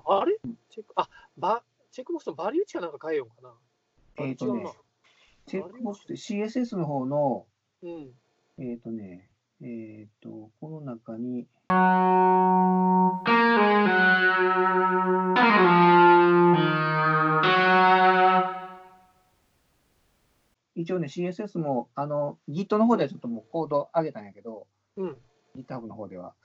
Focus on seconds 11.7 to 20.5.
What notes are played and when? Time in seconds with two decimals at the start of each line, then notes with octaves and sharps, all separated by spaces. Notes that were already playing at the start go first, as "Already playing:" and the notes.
Already playing: F#3
13.27 A#3
13.57 G#3
13.86 F#3
15.36 B3
15.43 A#3
15.50 G#3
15.57 F#3
15.65 F3
16.54 D#3
17.43 F#3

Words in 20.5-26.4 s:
一応ね、CSS も、あの、Git の方ではちょっともうコード上げたんやけど、うん。GitHub の方では。